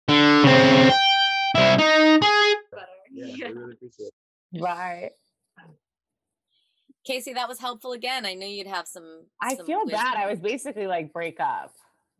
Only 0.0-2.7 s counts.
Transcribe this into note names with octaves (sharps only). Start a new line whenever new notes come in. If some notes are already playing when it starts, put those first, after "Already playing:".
D3
C#3 C4
G5
C2 E4
D#4
G#4